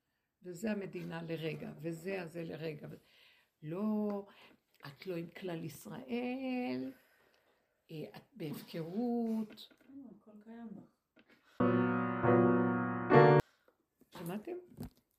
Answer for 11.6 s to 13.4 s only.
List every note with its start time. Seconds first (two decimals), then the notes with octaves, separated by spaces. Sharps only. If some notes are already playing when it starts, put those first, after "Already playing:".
Already playing: A#2 F#3 B3
12.23 A#2 F#3 B3
13.10 D3 A#3 D4 F#4